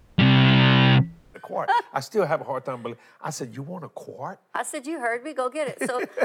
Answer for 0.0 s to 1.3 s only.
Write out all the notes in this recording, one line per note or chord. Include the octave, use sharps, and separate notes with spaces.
C3 G3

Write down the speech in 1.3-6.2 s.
A quart. I still have a hard time believing. I said, "You want a quart?" I said, "You heard me. Go get it." So